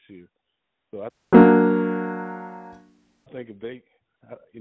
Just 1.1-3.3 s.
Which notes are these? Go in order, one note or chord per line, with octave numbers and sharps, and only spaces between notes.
F#3 A#3 D4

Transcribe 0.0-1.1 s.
year. So I